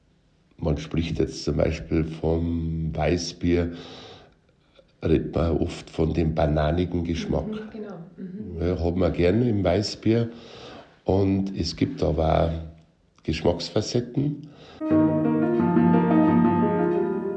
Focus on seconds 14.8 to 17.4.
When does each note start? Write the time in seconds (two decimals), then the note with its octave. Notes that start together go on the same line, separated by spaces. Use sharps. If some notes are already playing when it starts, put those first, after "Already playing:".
Already playing: D#4
14.91 D#3
15.08 D#3
15.25 A#3
15.42 F4
15.59 F3
15.76 F3
15.93 A#3
16.11 D#4
16.27 F3
16.44 F3
16.62 G#3
16.79 F4
16.96 G3
17.13 G3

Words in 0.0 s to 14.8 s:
Man spricht jetzt zum Beispiel vom Weißbier, redet man oft von dem bananigen Geschmack. Mhm, genau. Mhm. Ja, haben wir gerne im Weißbier. Und es gibt aber auch Geschmacksfacetten,